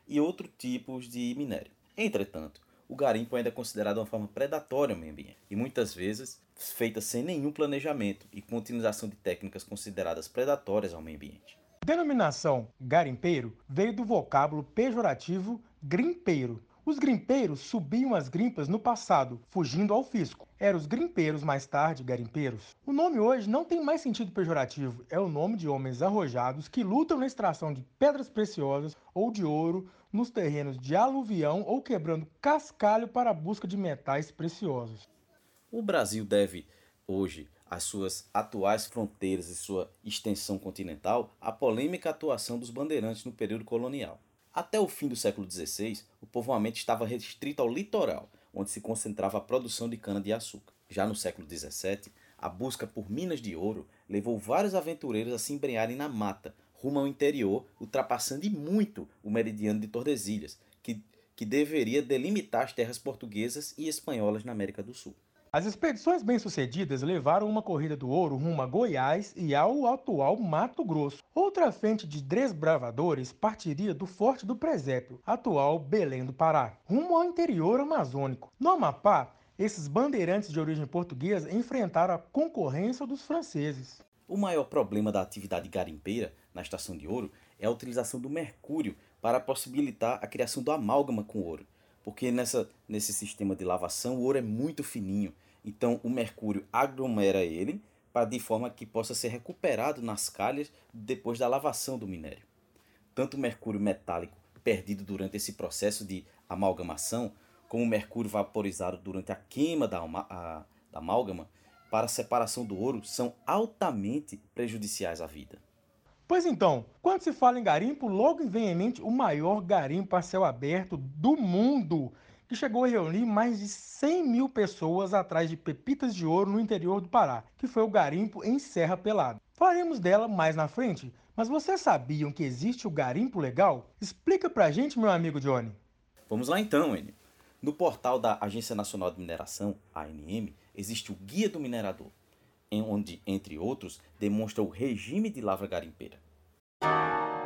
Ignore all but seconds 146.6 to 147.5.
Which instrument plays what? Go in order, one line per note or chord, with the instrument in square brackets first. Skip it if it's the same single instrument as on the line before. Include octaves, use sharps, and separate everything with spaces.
[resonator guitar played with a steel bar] D#3 G3 A#3 C#4 F#4 [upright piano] A#5
[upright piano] A5
G#5
A5